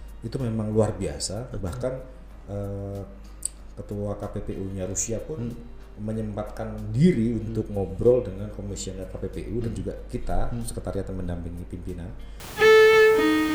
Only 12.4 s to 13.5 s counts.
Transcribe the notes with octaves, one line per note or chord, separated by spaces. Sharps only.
A4
D#4